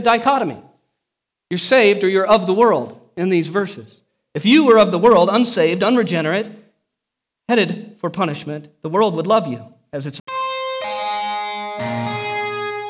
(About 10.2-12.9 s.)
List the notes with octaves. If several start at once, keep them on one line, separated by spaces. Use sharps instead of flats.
C5
D#5 G#5
A#2
G#4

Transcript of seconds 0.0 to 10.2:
dichotomy. You're saved or you're of the world in these verses. If you were of the world, unsaved, unregenerate, headed for punishment, the world would love you as its